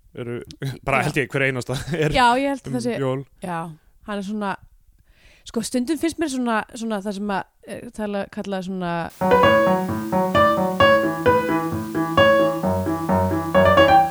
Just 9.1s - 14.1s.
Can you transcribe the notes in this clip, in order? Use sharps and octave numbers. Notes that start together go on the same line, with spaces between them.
F#3
B4
A2 C#5
F#3
A2
F#3
A2 D5
F#3
A2 C#5
E3
A2 B4
E3
A2
E3
A2 C#5
E3
F#2
E3
F#2
E3
F#2 C#5
D5
E3 C#5
G5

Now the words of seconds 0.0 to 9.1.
eru, bara Já. held ég hver einasta er Já, ég held um sé jól. Já, hann er svona sko stundum finnst mér svona, svona það sem að uh, tala, kalla svona